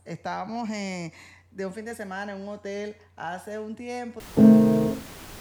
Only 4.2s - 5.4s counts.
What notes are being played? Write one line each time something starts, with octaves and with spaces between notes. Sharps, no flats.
C3 D#3 A3 C4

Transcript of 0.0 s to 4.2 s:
Estábamos de un fin de semana en un hotel hace un tiempo,